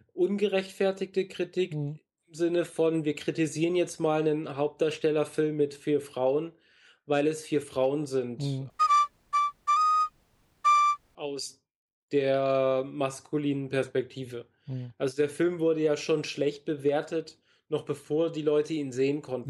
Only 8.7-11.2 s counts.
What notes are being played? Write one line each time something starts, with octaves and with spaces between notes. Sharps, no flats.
D#6
D6
D6
D6
D#6
D6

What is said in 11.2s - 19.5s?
aus der maskulinen Perspektive. Mhm. Also der Film wurde ja schon schlecht bewertet, noch bevor die Leute ihn sehen konnten.